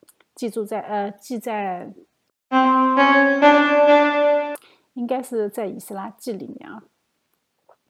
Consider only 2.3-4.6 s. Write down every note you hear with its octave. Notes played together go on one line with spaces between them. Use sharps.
C4
C#4
D4
D4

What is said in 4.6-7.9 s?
应该是在以斯拉记里面啊。